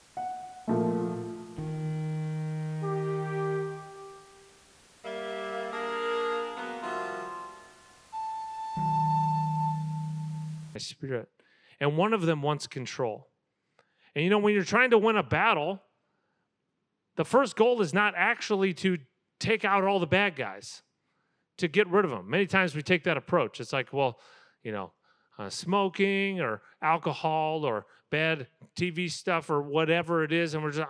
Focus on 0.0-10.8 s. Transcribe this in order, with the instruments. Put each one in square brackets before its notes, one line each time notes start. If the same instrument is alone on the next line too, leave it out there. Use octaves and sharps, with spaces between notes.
[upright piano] F#5
A#2 F3 A3
[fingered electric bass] D#3
[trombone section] G4
[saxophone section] G3 A#3 E5
A#3 D4 G#4 A#4
F#3 G#3 A#3 B3
D#3 F3 G3 F4 F#4 E5
[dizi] A5
[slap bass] D#3 F#3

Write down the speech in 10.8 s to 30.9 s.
spirit. And one of them wants control. And you know, when you're trying to win a battle, the first goal is not actually to take out all the bad guys, to get rid of them. Many times we take that approach. It's like, well, you know, uh, smoking or alcohol or bad TV stuff or whatever it is, and we're just